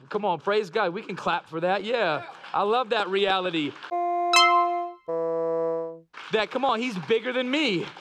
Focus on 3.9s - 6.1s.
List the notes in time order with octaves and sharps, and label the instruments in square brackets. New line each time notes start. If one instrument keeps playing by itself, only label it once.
[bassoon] F4
[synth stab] C6 E6
[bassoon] E3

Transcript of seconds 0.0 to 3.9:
Come on, praise God. We can clap for that. Yeah. I love that reality